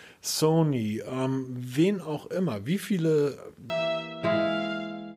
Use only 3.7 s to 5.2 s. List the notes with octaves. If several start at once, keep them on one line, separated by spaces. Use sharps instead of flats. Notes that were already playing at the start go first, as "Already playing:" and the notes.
Already playing: E3 A#3 E4 G4 E5
E3 G#3 E4 F5